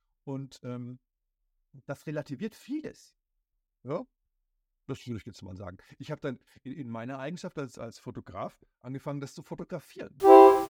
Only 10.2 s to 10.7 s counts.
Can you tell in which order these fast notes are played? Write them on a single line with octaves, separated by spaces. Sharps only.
G4 E4 C5